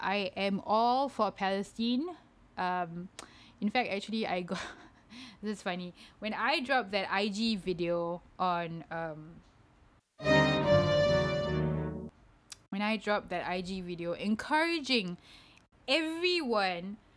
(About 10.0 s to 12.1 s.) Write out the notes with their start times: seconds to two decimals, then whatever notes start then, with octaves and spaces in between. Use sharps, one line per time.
10.24 D#2 D3 G3 C4 D#4 D#5
10.64 G#1 F#2 D3 F3 D5
11.05 E2 C#3 F#3
11.45 D#2 D#3 F#3 A3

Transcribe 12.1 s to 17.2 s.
When I dropped that IG video encouraging everyone